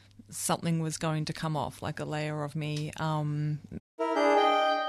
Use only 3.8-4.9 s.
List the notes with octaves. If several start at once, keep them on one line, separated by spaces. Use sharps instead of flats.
E4 A#4
D4 G#4 G6
D#5 G5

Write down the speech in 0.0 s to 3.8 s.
something was going to come off, like a layer of me. Um,